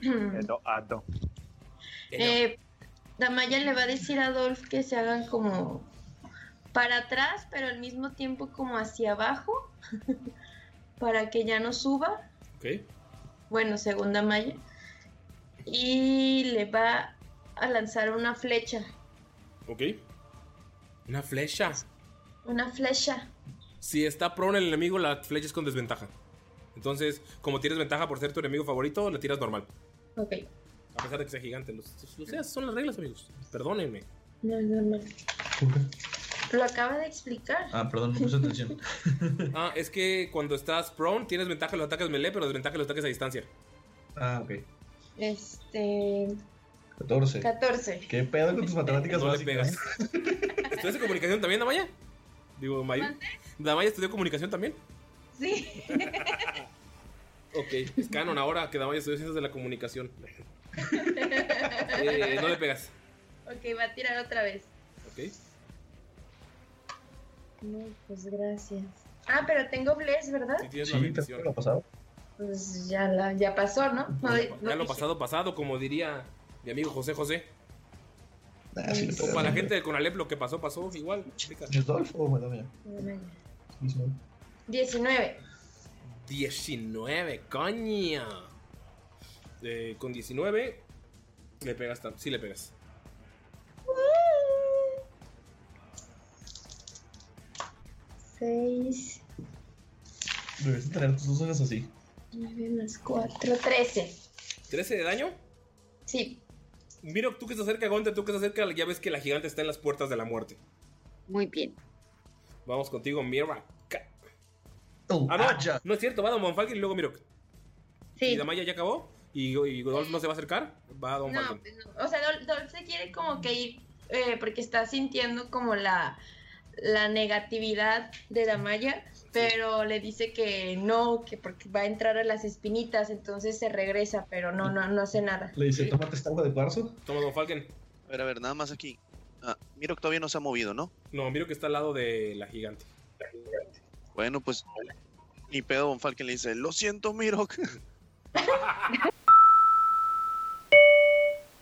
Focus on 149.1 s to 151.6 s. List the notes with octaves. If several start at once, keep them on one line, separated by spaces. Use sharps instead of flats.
E6
D5 C#7 F#7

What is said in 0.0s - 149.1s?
Eh, Damaya le va a decir a Dolph que se hagan como para atrás, pero al mismo tiempo como hacia abajo, para que ya no suba. Ok. Bueno, según Damaya. Y le va a lanzar una flecha. Ok. Una flecha. Una flecha. Si está prone el enemigo, la flecha es con desventaja. Entonces, como tienes ventaja por ser tu enemigo favorito, le tiras normal. Ok. A pesar de que sea gigante. Los, los- son las reglas, amigos. Perdónenme. No, no, no. Lo acaba de explicar. Ah, perdón, no puse atención. Ah, es que cuando estás prone, tienes ventaja en los ataques melee, pero desventaja en los ataques a distancia. Ah, ok. Este. 14. 14. ¿Qué pedo con tus matemáticas No le básicas? pegas. ¿Estudiaste comunicación también, Damaya? Digo, Mayu. ¿Damaya estudió comunicación también? Sí. Ok, es canon ahora que Damaya estudió ciencias de la comunicación. Eh, no le pegas. ok, va a tirar otra vez. Ok. No, pues gracias. Ah, pero tengo Bless, ¿verdad? Si tienes la Sí, bendición. ¿te lo pasado? Pues ya, la, ya pasó, ¿no? No, Ya no lo dije. pasado, pasado, como diría mi amigo José José. Sí, le O para la gente de Conalep, lo que pasó, pasó igual. Explica. ¿Es Dolph o Madame? 19. 19, coña. Eh, con 19, le pegas. Sí, le pegas. Seis, Debes tener tus dos ojos así. 9 más 4, 13. ¿13 de daño? Sí. Mira, tú que estás cerca, Gonte, tú que estás cerca, ya ves que la gigante está en las puertas de la muerte. Muy bien. Vamos contigo, Mira. Oh, Ah, no, ah, no es cierto, va Don Monfalken y luego Mirok. Sí. ¿Y Damaya ya acabó? ¿Y, y Godolph no se va a acercar? Va Don No, Falken. pues no. O sea, Dol, Dol se quiere como que ir eh, porque está sintiendo como la, la negatividad de Damaya, pero le dice que no, que porque va a entrar a las espinitas, entonces se regresa, pero no, no, no hace nada. Le dice, tómate esta agua de cuarzo. Toma Don Falken. A ver, a ver, nada más aquí. Ah, miro que todavía no se ha movido, ¿no? No, Mirok está al lado de la gigante. Bueno, pues. Ni pedo, Von Falken le dice: Lo siento, Mirok.